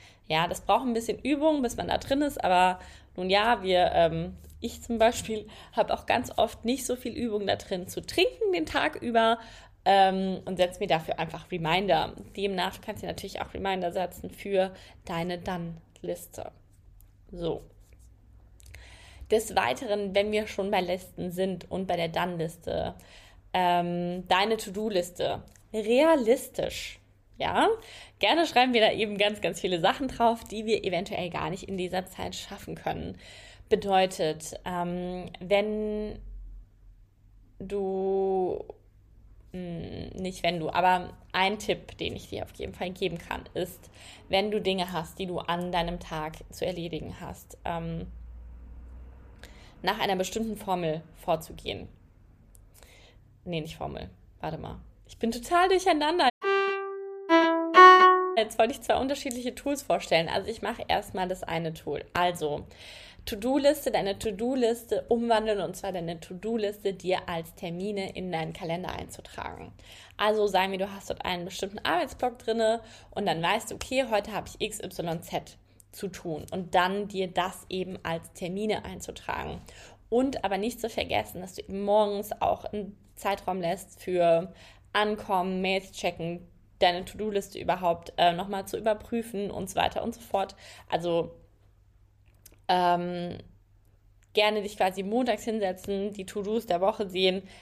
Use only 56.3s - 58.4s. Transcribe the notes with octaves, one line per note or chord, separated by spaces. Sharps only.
G4
E4
F#4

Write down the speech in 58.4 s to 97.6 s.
Jetzt wollte ich zwei unterschiedliche Tools vorstellen. Also ich mache erstmal das eine Tool. Also, To-Do-Liste, deine To-Do-Liste umwandeln und zwar deine To-Do-Liste dir als Termine in deinen Kalender einzutragen. Also sagen wir, du hast dort einen bestimmten Arbeitsblock drinne und dann weißt du, okay, heute habe ich XYZ zu tun und dann dir das eben als Termine einzutragen. Und aber nicht zu vergessen, dass du eben morgens auch einen Zeitraum lässt für Ankommen, Mails checken, deine To-Do-Liste überhaupt äh, nochmal zu überprüfen und so weiter und so fort. Also ähm, gerne dich quasi montags hinsetzen, die To-Dos der Woche sehen,